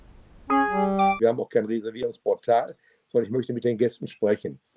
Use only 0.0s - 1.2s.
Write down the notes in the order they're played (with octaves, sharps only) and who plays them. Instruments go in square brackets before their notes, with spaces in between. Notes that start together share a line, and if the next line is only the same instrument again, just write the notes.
[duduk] C#4 [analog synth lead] G#4
[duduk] G3
[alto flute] G5 [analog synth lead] D6